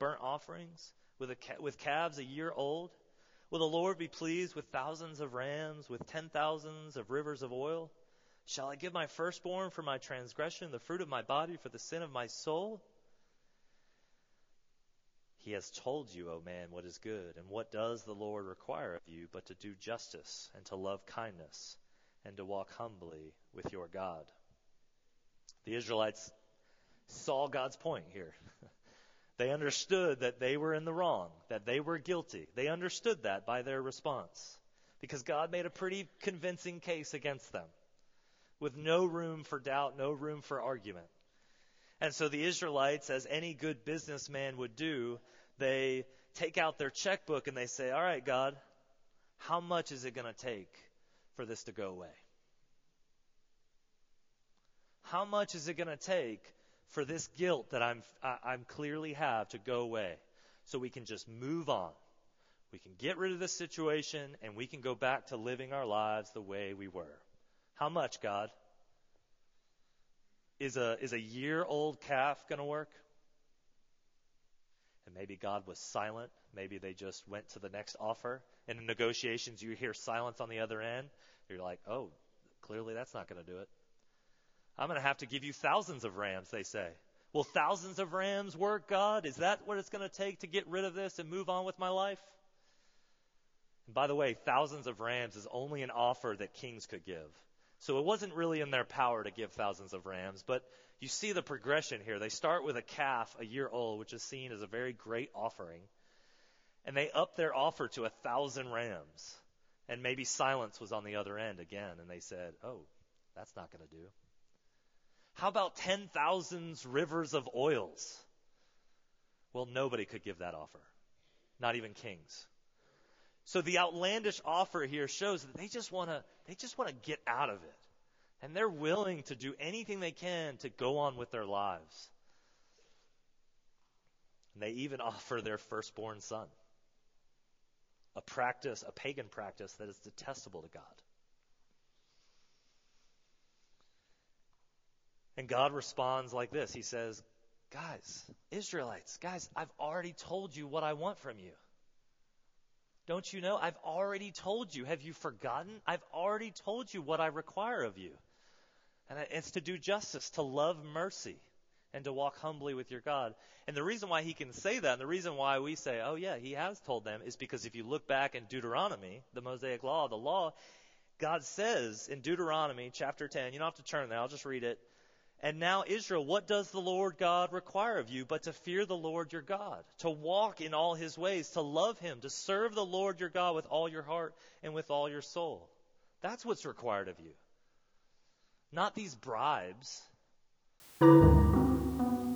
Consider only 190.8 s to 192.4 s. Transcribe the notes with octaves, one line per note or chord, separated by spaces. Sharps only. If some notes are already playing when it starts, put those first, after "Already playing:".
D3 E4 B4 A#5 D6 A#6
D2 G2 D#3 G#3
C4 F#4
B3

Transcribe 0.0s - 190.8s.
burnt offerings, with, a, with calves a year old? Will the Lord be pleased with thousands of rams, with ten thousands of rivers of oil? Shall I give my firstborn for my transgression, the fruit of my body for the sin of my soul? He has told you, O man, what is good, and what does the Lord require of you but to do justice, and to love kindness, and to walk humbly with your God. The Israelites saw God's point here. they understood that they were in the wrong, that they were guilty. They understood that by their response, because God made a pretty convincing case against them, with no room for doubt, no room for argument. And so the Israelites, as any good businessman would do, they take out their checkbook and they say, All right, God, how much is it going to take for this to go away? How much is it going to take for this guilt that I'm, I'm clearly have to go away so we can just move on? We can get rid of this situation and we can go back to living our lives the way we were. How much, God? Is a, is a year old calf going to work? And maybe God was silent. Maybe they just went to the next offer. And in negotiations, you hear silence on the other end. You're like, oh, clearly that's not going to do it. I'm going to have to give you thousands of rams, they say. Will thousands of rams work, God? Is that what it's going to take to get rid of this and move on with my life? And by the way, thousands of rams is only an offer that kings could give. So it wasn't really in their power to give thousands of rams, but you see the progression here. They start with a calf a year old, which is seen as a very great offering. And they upped their offer to a thousand rams. And maybe silence was on the other end again. And they said, oh, that's not going to do. How about 10,000 rivers of oils? Well, nobody could give that offer. Not even kings. So the outlandish offer here shows that they just want to, they just want to get out of it. And they're willing to do anything they can to go on with their lives. And they even offer their firstborn son. A practice, a pagan practice that is detestable to God. And God responds like this. He says, Guys, Israelites, guys, I've already told you what I want from you. Don't you know? I've already told you. Have you forgotten? I've already told you what I require of you. And it's to do justice, to love mercy, and to walk humbly with your God. And the reason why he can say that, and the reason why we say, oh yeah, he has told them, is because if you look back in Deuteronomy, the Mosaic Law, the law, God says in Deuteronomy chapter 10, you don't have to turn there, I'll just read it. And now, Israel, what does the Lord God require of you but to fear the Lord your God, to walk in all his ways, to love him, to serve the Lord your God with all your heart and with all your soul? That's what's required of you. Not these bribes,